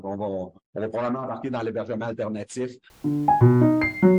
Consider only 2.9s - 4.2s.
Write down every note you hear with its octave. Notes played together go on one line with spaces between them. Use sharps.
D3
G#5
B2
D#4
C7
F#3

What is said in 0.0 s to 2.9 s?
On va, on va probablement embarquer dans l'hébergement alternatif.